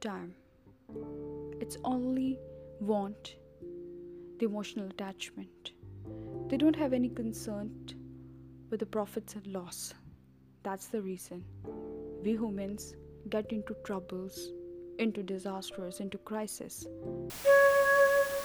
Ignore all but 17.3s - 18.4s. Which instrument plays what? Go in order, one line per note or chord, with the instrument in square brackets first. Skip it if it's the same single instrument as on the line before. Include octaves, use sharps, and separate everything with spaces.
[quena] C#5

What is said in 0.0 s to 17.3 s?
time, it's only want, the emotional attachment. They don't have any concern with the profits and loss. That's the reason we humans get into troubles, into disasters, into crisis,